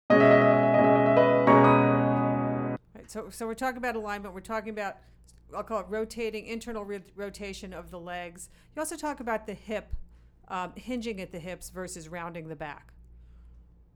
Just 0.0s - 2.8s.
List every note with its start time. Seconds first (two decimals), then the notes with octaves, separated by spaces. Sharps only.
0.10 B2 G#3 C#4 D#5
0.20 E5
0.31 D#5
0.42 E5
0.53 D#5
0.63 E5
0.74 B2 G#3 C#4 D#5
0.84 E5
0.95 D#5
1.06 E5
1.16 B4 D#5
1.47 B2 G#3 C#4 A#5 C#6
1.64 B5 D#6